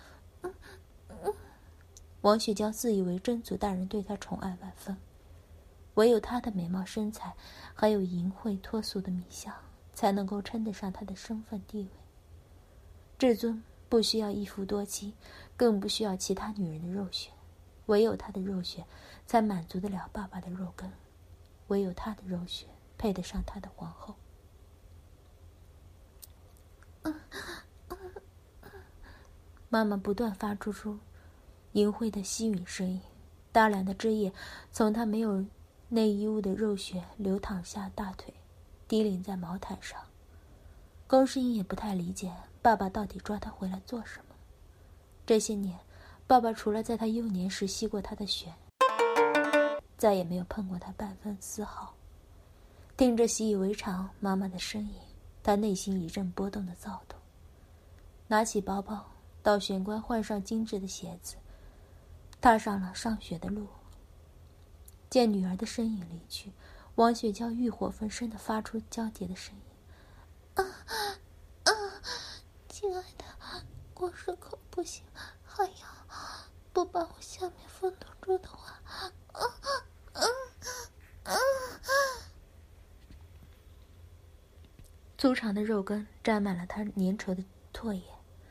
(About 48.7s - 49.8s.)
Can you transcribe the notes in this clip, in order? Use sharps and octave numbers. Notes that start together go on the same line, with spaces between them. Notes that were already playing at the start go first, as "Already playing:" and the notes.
C5
A3
A#4
D3 A#4
D4
A3
D4